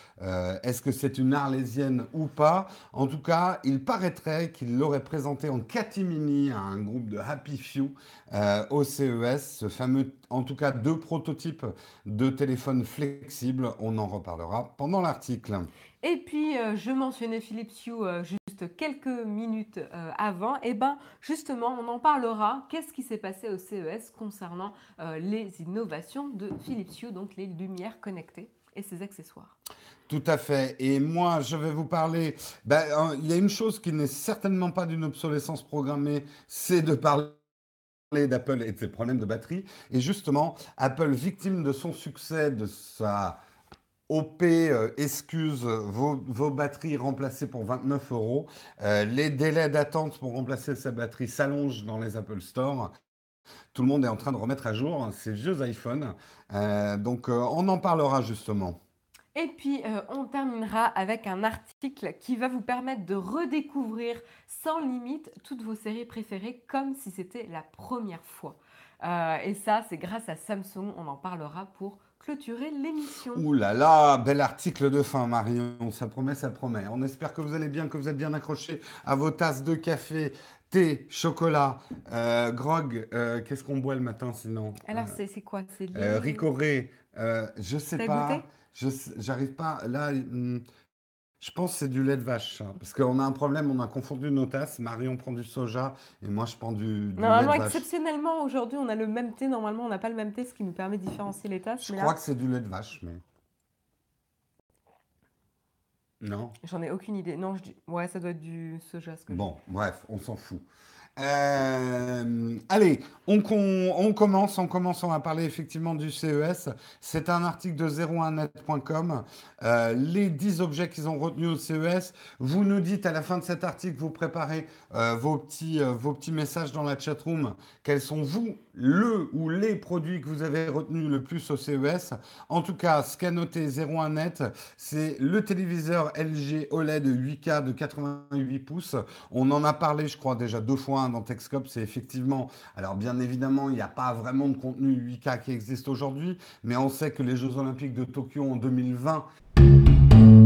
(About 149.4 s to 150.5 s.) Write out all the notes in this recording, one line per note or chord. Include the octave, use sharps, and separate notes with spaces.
C#2
C#3
A2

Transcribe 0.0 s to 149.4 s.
euh, Est-ce que c'est une arlésienne ou pas? En tout cas, il paraîtrait qu'il l'aurait présenté en catimini à un groupe de Happy Few au CES. Ce fameux, en tout cas, deux prototypes de téléphones flexibles. On en reparlera pendant l'article. Et puis, je mentionnais Philips Hue quelques minutes euh, avant. Et ben, justement, on en parlera. Qu'est-ce qui s'est passé au CES concernant euh, les innovations de Philips Hue, donc les lumières connectées et ses accessoires? Tout à fait. Et moi, je vais vous parler. Ben, il y a une chose qui n'est certainement pas d'une obsolescence programmée, c'est de parler d'Apple et de ses problèmes de batterie. Et justement, Apple, victime de son succès, de sa OP, euh, excuse, vos, batteries remplacées pour 29 euros, euh, les délais d'attente pour remplacer sa batterie s'allongent dans les Apple Store. Tout le monde est en train de remettre à jour ces vieux iPhones. Euh, donc, on en parlera justement. Et puis, on terminera avec un article qui va vous permettre de redécouvrir sans limite toutes vos séries préférées comme si c'était la première fois. Et ça, c'est grâce à Samsung. On en parlera pour clôturer l'émission. Ouh là là, bel article de fin, Marion. Ça promet, ça promet. On espère que vous allez bien, que vous êtes bien accrochés à vos tasses de café, thé, chocolat, euh, grog. euh, Qu'est-ce qu'on boit le matin sinon? Alors, c'est c'est quoi? C'est Euh. Ricoré, euh, je sais pas. goûté? Je sais- j'arrive pas. Là, hum, je pense que c'est du lait de vache. hein, parce qu'on a un problème, on a confondu nos tasses. Marion prend du soja et moi je prends du, du lait Normalement, de vache. exceptionnellement, aujourd'hui, on a le même thé. Normalement, on n'a pas le même thé, ce qui nous permet de différencier les tasses. Je Mais crois que c'est du lait de vache, mais. Non? j'en ai aucune idée. Non, je dis... Ouais, ça doit être du soja, ce que je. Bon, bref, on s'en fout. Euh, allez, on, commence, on commence, on va parler effectivement du CES. C'est un article de 01net.com. Euh, les 10 objets qu'ils ont retenus au CES. Vous nous dites à la fin de cet article, vous préparez euh, vos, petits, vos petits messages dans la chatroom. Quels sont vous, le ou les produits que vous avez retenus le plus au CES En tout cas, ce qu'a noté 01net, c'est le téléviseur LG OLED 8K de 88 pouces. On en a parlé, je crois, déjà deux fois hein, dans Techscope. C'est effectivement, alors bien évidemment, il n'y a pas vraiment de contenu 8K qui existe aujourd'hui, mais on sait que les Jeux Olympiques de Tokyo en 2020